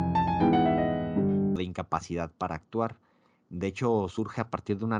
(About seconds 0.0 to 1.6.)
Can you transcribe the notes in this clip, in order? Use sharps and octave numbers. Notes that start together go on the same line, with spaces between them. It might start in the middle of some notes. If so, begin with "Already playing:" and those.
Already playing: F2 C3 E3 G#5
A5
G#5
G#2 E3 G#3 B3 G5
F#5
E5
D#5
G2 D3 G3